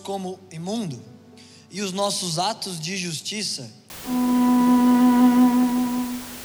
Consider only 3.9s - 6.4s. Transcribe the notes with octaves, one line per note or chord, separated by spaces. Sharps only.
B3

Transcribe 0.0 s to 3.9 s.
como imundo, e os nossos atos de justiça